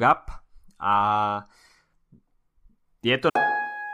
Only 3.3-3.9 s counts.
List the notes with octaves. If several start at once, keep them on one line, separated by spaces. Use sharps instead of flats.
G#5